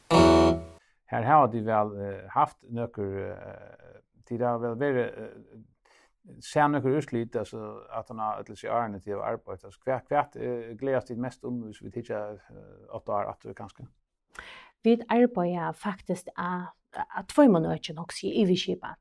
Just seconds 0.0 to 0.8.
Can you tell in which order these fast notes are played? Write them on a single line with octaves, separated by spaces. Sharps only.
E3 F#3 E2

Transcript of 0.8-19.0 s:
här har de väl haft några tid har väl varit sen några urslit alltså att han har ett år till arbete alltså så kvärt kvärt glädjas det mest om hur vi tycker att år att kanske vi arbetar faktiskt att at tvoi man økje nok si i vi skipa.